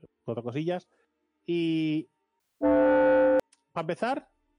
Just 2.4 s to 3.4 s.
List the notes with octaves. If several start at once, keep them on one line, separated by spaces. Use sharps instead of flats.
A3 C4 D4
D3
F2